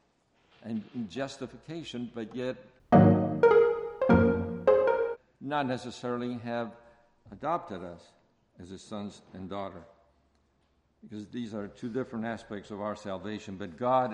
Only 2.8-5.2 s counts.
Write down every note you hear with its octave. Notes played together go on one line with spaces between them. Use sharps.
G#2 D#3 F#3 A#3 D#5 F#5
A#4
G#4
C5
F#2 F3 A#3 A#4
G#4 C5
A#4